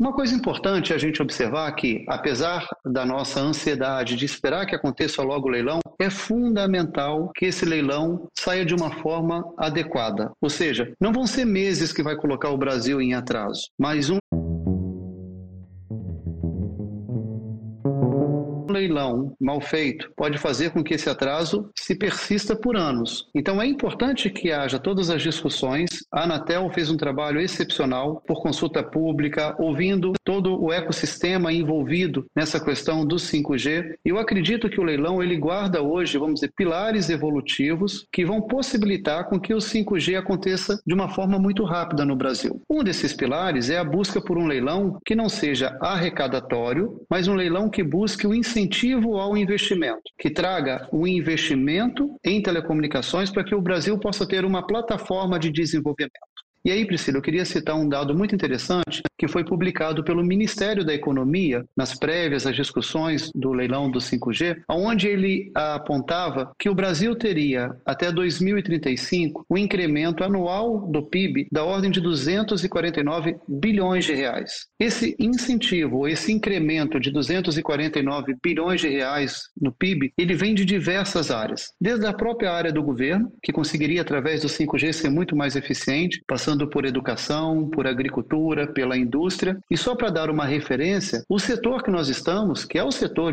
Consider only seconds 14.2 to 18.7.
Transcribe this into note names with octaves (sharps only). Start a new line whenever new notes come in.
E2
F#2
A2
F#2
E2
E2
E2
F#2
G#2
G#2
B2
A2
C#3
B2
C#3
D3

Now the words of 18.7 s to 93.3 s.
leilão mal feito pode fazer com que esse atraso se persista por anos. Então é importante que haja todas as discussões. A Anatel fez um trabalho excepcional por consulta pública, ouvindo todo o ecossistema envolvido nessa questão do 5G. E eu acredito que o leilão ele guarda hoje, vamos dizer, pilares evolutivos que vão possibilitar com que o 5G aconteça de uma forma muito rápida no Brasil. Um desses pilares é a busca por um leilão que não seja arrecadatório, mas um leilão que busque o incentivo ao investimento, que traga o investimento em telecomunicações para que o Brasil possa ter uma plataforma de desenvolvimento. E aí, Priscila, eu queria citar um dado muito interessante que foi publicado pelo Ministério da Economia nas prévias às discussões do leilão do 5G, onde ele apontava que o Brasil teria até 2035 um incremento anual do PIB da ordem de 249 bilhões de reais. Esse incentivo, esse incremento de 249 bilhões de reais no PIB, ele vem de diversas áreas, desde a própria área do governo, que conseguiria através do 5G ser muito mais eficiente, passando passando por educação, por agricultura, pela indústria. E só para dar uma referência, o setor que nós estamos, que é o setor